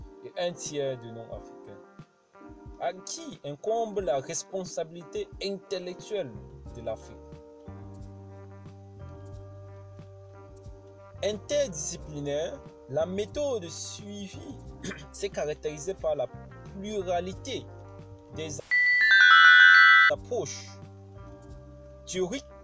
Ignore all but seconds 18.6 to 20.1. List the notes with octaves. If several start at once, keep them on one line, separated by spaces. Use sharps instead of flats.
B6
B6
A6
G6
F#6
E6
F#6
G6
B6
B6